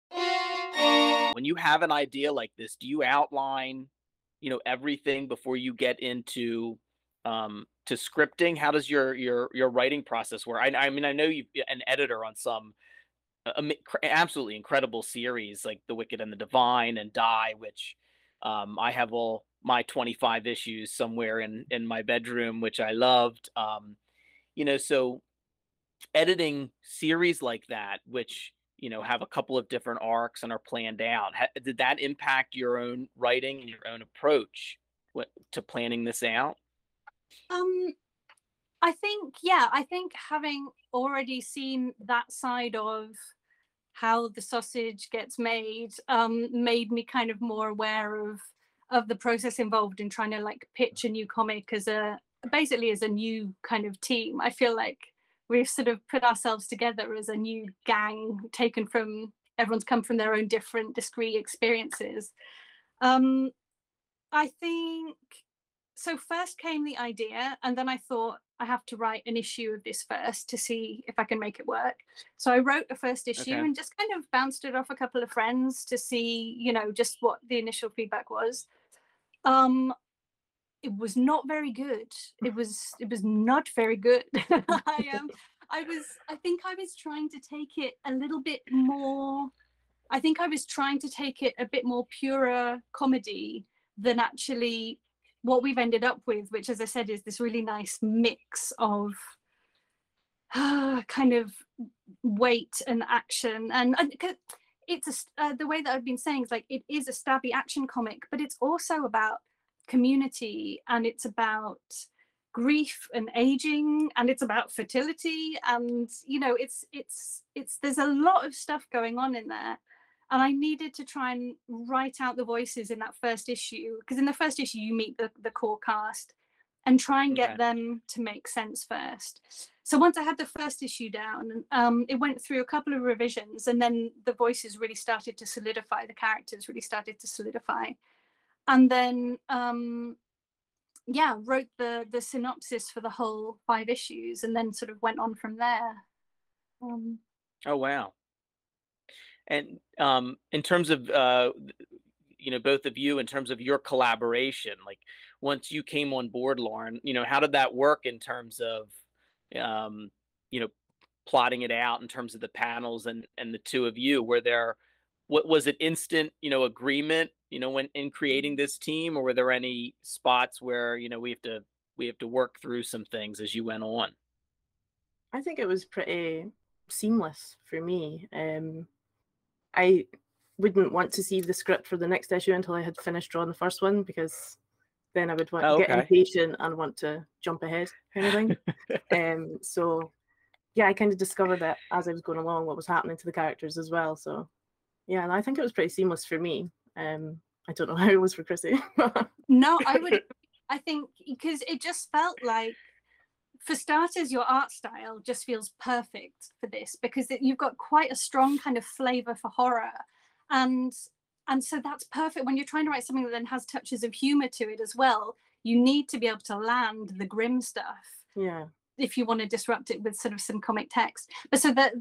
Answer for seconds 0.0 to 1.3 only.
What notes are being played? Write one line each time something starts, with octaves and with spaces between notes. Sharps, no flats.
F4 F#4
A#3 D4 A#5 C#6 A#6